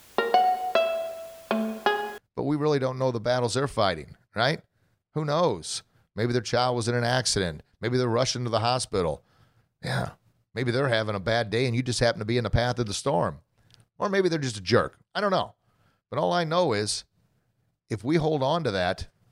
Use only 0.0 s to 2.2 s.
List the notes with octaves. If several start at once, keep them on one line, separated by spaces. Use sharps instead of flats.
A#4
F#5
E5
A3
G#4